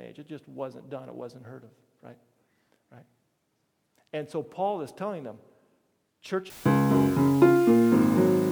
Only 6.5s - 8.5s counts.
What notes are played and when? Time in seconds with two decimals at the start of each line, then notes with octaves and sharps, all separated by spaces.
6.66 C#2
6.91 F#2
7.16 C#3
7.42 F4
7.67 A#2
7.92 G#1
8.17 F#3